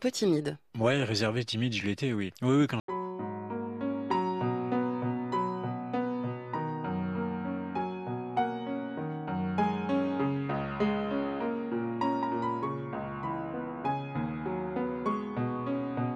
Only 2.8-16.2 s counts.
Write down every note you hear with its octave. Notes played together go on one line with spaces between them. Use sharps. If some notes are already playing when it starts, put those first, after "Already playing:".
F#3 B5
G#2
A#3
C#4
F#3 A#5
B2
B3
B2
F#3 B5
B2
B3
B2
D#3 A#5
F#2
A#3
C#4
F#3 G#5
B2
A#3 F#5
C#4
D#3
F#2
G#3 G#5
C#4
C#3
C#2
G#3
C#4
A#3
A#2
C#4 A#5
A#5
A#2
B5
C#3 C#6
C#2
E3 B5
B3
C#3 G#5
D#2
F#3
B3
G#3 C#6
B2
C#4
B2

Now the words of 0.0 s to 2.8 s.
peu timide. Ouais, réservé, timide, je l'étais, oui. Oui, oui, quand